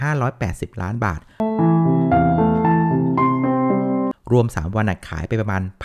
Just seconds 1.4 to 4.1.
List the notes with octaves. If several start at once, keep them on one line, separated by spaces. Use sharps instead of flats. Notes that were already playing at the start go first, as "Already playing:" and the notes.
Already playing: A3 E5
E3
C3
E2 F5
A3
E3 A5
C3
C3 C6
C4
G3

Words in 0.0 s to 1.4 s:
580 ล้านบาท